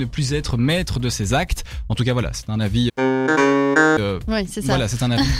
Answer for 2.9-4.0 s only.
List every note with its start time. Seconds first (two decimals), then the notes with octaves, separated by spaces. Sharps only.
2.98 C3
3.28 D#3
3.37 C#3
3.76 D#3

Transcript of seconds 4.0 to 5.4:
euh, Ouais, c'est ça. voilà, c'est un avis